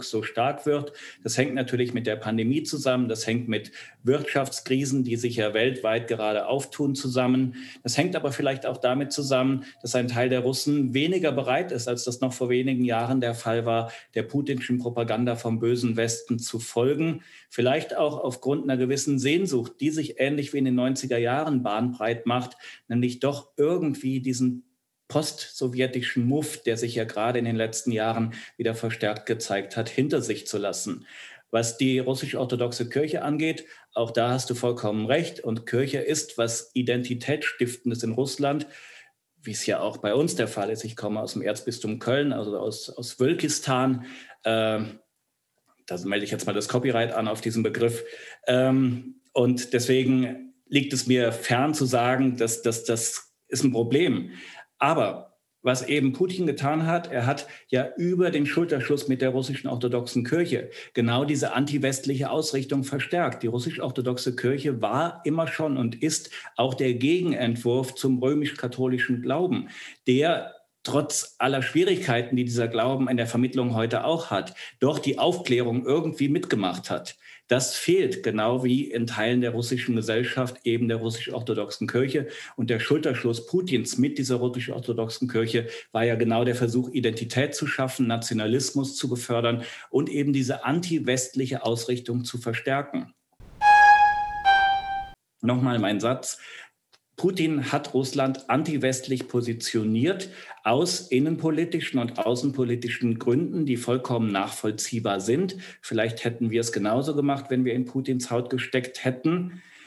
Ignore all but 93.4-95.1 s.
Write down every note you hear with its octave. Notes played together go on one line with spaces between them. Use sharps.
G#5
G5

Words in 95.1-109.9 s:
Nochmal mein Satz. Putin hat Russland anti-westlich positioniert aus innenpolitischen und außenpolitischen Gründen, die vollkommen nachvollziehbar sind. Vielleicht hätten wir es genauso gemacht, wenn wir in Putins Haut gesteckt hätten.